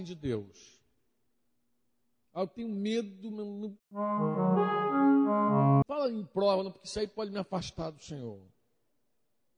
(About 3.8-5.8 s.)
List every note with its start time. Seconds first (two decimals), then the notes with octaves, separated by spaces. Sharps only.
3.94 G#3
4.19 D#3
4.36 F#3
4.56 G#4
4.89 C#4
5.23 G#3
5.50 C#3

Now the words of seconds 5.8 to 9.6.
fala em prova, não, porque isso aí pode me afastar do Senhor.